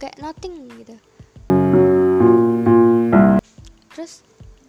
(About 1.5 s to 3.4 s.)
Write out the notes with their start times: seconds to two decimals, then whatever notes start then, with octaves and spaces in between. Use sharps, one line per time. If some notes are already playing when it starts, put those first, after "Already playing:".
Already playing: F#2 C#3
1.73 F#3
2.20 A#2
2.66 A#2
3.12 C2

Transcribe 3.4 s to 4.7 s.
Terus